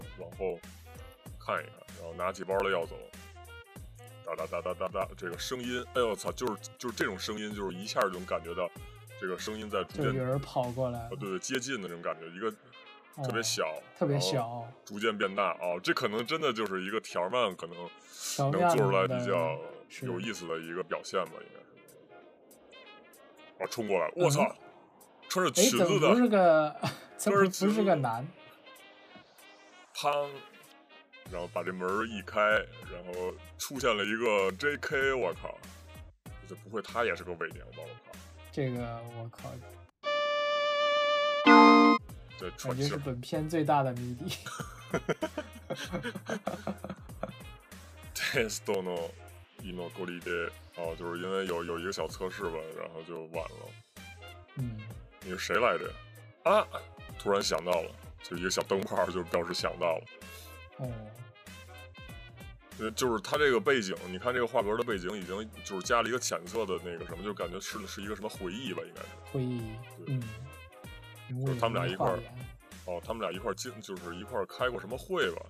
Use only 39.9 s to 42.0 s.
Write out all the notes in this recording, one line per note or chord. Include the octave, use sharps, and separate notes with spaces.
D5
A#3 D4 C6 D#6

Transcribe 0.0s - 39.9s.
往后看一看，然后拿起包了要走，哒哒哒哒哒哒，这个声音，哎呦我操，就是就是这种声音，就是一下就能感觉到这个声音在逐渐就有人跑过来啊，，对对，接近的这种感觉，一个哦特别小，特别小，逐渐变大哦，这可能真的就是一个条漫可能能做出来比较有意思的一个表现吧，应该是。啊，冲过来，我操！穿着哎，裙子的不，是个，怎么是不是个 男？砰，然后把这门一开，然后出现了一个 J.K.，我靠！这不会他也是个伪娘吧？我靠！这个我靠，